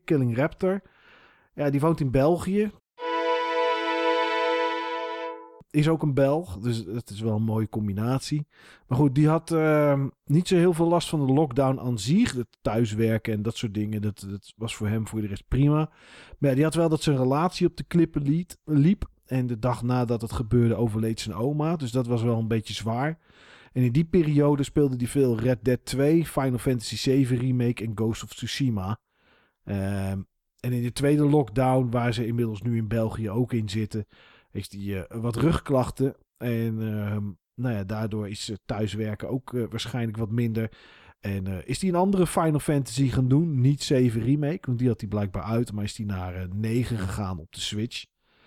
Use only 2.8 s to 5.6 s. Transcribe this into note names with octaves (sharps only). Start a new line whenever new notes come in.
E4 A4 B4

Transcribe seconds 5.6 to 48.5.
Is ook een Belg. Dus dat is wel een mooie combinatie. Maar goed, die had eh, niet zo heel veel last van de lockdown aan zich. Het thuiswerken en dat soort dingen. Dat, was voor hem voor de rest prima. Maar die had wel dat zijn relatie op de klippen liep. En de dag nadat het gebeurde overleed zijn oma. Dus dat was wel een beetje zwaar. En in die periode speelde hij veel Red Dead 2, Final Fantasy 7 Remake en Ghost of Tsushima. Ehm, en in de tweede lockdown, waar ze inmiddels nu in België ook in zitten, heeft hij eh, wat rugklachten. En ehm, nou ja, daardoor is eh, thuiswerken ook eh, waarschijnlijk wat minder. En is hij een andere Final Fantasy gaan doen? Niet 7 Remake, want die had hij blijkbaar uit. Maar is hij naar uh, 9 gegaan op de Switch.